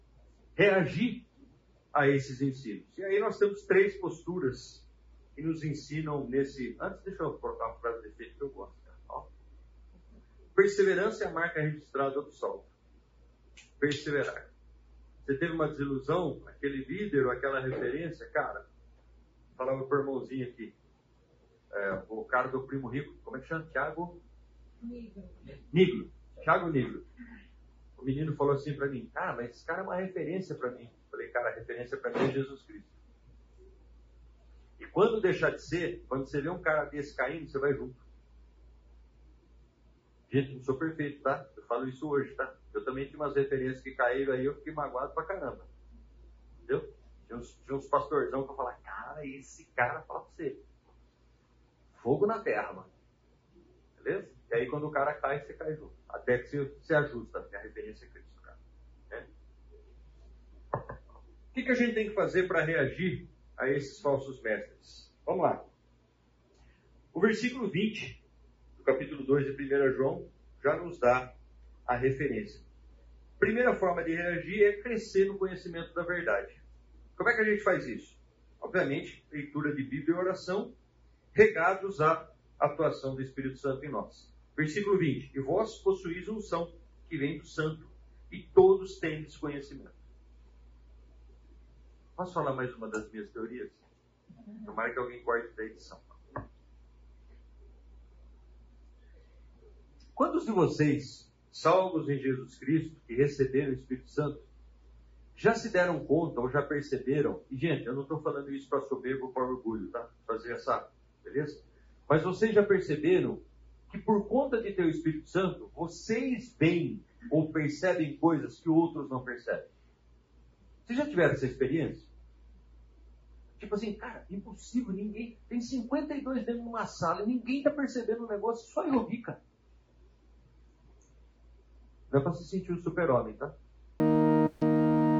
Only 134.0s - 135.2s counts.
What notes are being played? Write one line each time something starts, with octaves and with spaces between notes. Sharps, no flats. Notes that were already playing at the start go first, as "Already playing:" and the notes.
Already playing: D#3 A#3 D#4
D#3 A#3 D#4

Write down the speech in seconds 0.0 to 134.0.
reagir a esses ensinos. E aí nós temos três posturas que nos ensinam nesse. Antes, deixa eu colocar uma frase de efeito que eu gosto. Ó. Perseverança é a marca registrada do salto. Perseverar. Você teve uma desilusão, aquele líder ou aquela referência, cara, falava pro irmãozinho aqui, é, o cara do primo rico, como é que chama? Tiago? Nigro. Nigro. Tiago Nigro. O menino falou assim para mim, ah, mas esse cara é uma referência para mim. Falei, cara, a referência para mim é Jesus Cristo. E quando deixar de ser, quando você vê um cara desse caindo, você vai junto. Gente, não sou perfeito, tá? Eu falo isso hoje, tá? Eu também tinha umas referências que caíram aí, eu fiquei magoado pra caramba. Entendeu? Tinha uns, tinha uns pastorzão eu falava, cara, esse cara fala pra você. Fogo na terra, mano. Beleza? E aí quando o cara cai, você cai junto. Até que você se ajusta, porque a referência é Cristo, cara. Né? O que, que a gente tem que fazer para reagir a esses falsos mestres? Vamos lá. O versículo 20 do capítulo 2 de 1 João já nos dá a referência. Primeira forma de reagir é crescer no conhecimento da verdade. Como é que a gente faz isso? Obviamente, leitura de Bíblia e oração, regados a atuação do Espírito Santo em nós. Versículo 20: E vós possuís unção que vem do Santo, e todos têm desconhecimento. Posso falar mais uma das minhas teorias? Tomara que alguém corte da edição. Quantos de vocês, salvos em Jesus Cristo, que receberam o Espírito Santo, já se deram conta ou já perceberam? E, gente, eu não estou falando isso para soberbo ou para orgulho, tá? Fazer essa, beleza? Mas vocês já perceberam que por conta de ter o Espírito Santo, vocês veem ou percebem coisas que outros não percebem? Vocês já tiveram essa experiência? Tipo assim, cara, impossível, ninguém. Tem 52 dentro de uma sala ninguém está percebendo o negócio, só eu vi, cara. Não é para se sentir um super-homem, tá?